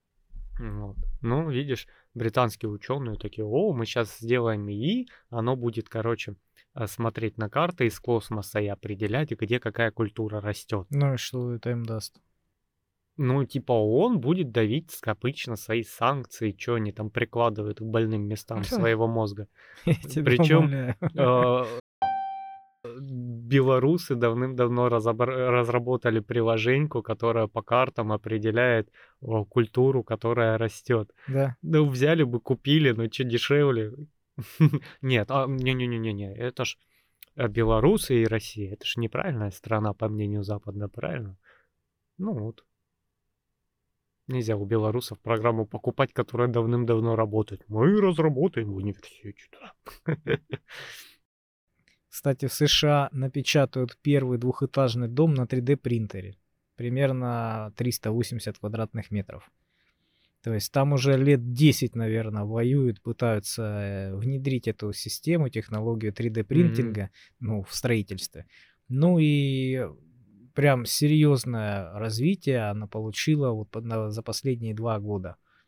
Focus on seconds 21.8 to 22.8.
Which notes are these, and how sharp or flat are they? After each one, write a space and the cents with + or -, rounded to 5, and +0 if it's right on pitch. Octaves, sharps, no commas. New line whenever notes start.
G5 -15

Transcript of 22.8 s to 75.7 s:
белорусы давным-давно разработали приложеньку, которая по картам определяет культуру, которая растет. Да. Ну, взяли бы, купили, но что дешевле. Нет, а, не-не-не-не, это ж э, белорусы и Россия, это ж неправильная страна, по мнению Запада, правильно? Ну вот. Нельзя у белорусов программу покупать, которая давным-давно работает. Мы разработаем в университете. Кстати, в США напечатают первый двухэтажный дом на 3D принтере. Примерно 380 квадратных метров. То есть там уже лет 10, наверное, воюют, пытаются э, внедрить эту систему, технологию 3D принтинга, mm-hmm. ну, в строительстве. Ну и прям серьезное развитие она получила вот за последние два года.